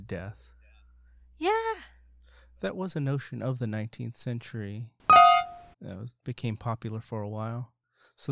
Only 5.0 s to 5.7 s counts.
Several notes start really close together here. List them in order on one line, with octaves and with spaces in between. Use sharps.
D#6 F#5 F5